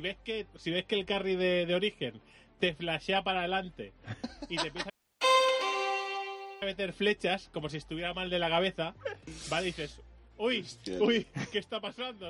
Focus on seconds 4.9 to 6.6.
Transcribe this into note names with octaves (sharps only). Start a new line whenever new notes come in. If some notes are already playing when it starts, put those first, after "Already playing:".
C5
G4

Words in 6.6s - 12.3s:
a meter flechas como si estuviera mal de la cabeza, vale, dices, uy, uy, ¿qué está pasando?